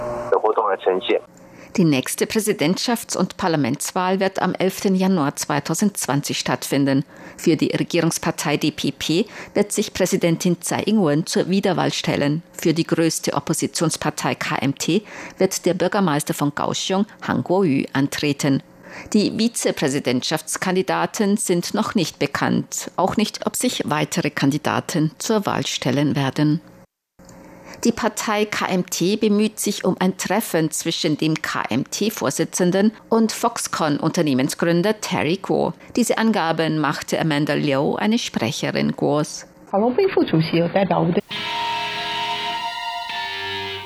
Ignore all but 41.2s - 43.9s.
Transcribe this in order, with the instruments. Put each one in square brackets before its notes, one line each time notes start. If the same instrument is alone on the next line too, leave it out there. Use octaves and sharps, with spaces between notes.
[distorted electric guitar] G#3 E4 [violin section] F5 A#5 B5
[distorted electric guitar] G4 A5